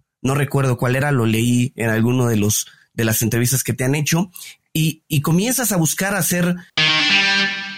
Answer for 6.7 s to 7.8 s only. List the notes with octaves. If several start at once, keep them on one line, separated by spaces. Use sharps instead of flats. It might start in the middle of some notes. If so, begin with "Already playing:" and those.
D#3
D#3
D4
G3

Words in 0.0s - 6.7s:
no recuerdo cuál era, lo leí en alguno de los de las entrevistas que te han hecho y, y comienzas a buscar hacer